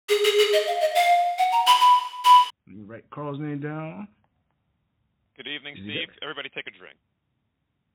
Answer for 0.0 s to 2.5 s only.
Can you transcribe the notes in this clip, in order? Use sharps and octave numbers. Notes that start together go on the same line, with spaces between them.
G#4
G#4
G#4
D#5
F5
D#5
F5
F#5
A#5
B5
B5
B5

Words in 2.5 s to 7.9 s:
You write Carl's name down. Good evening, Steve. Everybody take a drink.